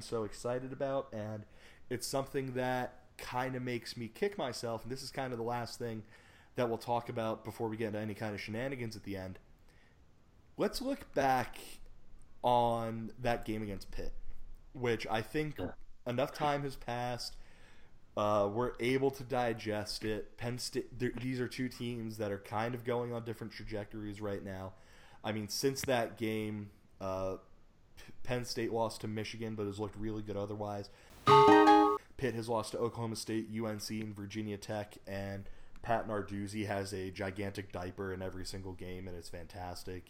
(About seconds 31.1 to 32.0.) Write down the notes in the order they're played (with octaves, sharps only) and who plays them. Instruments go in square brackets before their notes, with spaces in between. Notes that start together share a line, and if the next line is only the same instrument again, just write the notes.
[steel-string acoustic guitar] C#3 [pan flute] G#4 [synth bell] A5 C#6 D#6
[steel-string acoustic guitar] D#4 [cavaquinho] G5 A#5
[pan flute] G#4 [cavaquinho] G#5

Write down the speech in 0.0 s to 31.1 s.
so excited about, and it's something that kind of makes me kick myself. And this is kind of the last thing that we'll talk about before we get into any kind of shenanigans at the end. Let's look back on that game against Pitt, which I think enough time has passed. Uh, we're able to digest it. Penn State. These are two teams that are kind of going on different trajectories right now. I mean, since that game, uh, Penn State lost to Michigan, but has looked really good otherwise.